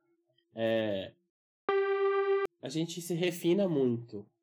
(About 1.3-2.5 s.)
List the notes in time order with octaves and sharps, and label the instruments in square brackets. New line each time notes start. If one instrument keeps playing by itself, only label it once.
[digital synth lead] G4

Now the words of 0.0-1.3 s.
É,